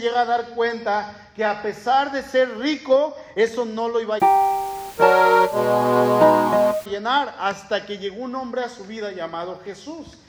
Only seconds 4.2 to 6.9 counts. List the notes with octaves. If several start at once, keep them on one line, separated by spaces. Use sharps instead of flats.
G4 A#5
F#3 A#4 C#5 D5 A5
B2 G#3
D#4 A#5 B5
D#5